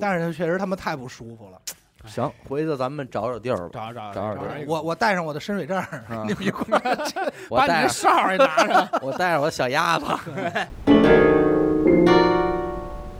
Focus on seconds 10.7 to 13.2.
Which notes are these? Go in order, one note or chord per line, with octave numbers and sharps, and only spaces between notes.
A#1 A3 D4 F#7
D#3 F#3 A3
F3 C7
F#4 A#4 D5